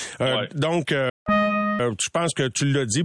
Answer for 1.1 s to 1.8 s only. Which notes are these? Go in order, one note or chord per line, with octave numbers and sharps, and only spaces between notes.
G#3 D#5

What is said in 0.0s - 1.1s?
Euh, donc,